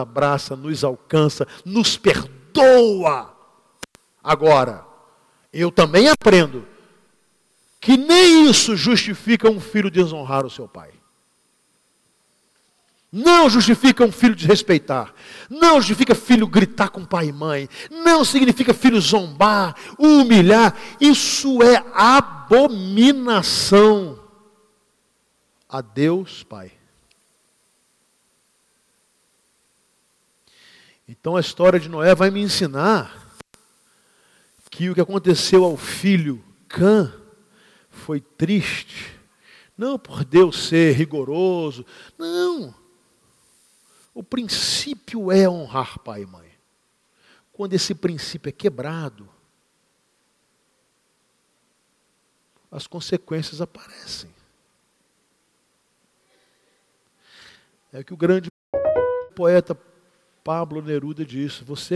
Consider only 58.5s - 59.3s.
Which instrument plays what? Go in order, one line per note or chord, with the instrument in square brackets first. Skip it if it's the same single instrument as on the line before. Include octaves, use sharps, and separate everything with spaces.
[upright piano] C#5
D#5
B4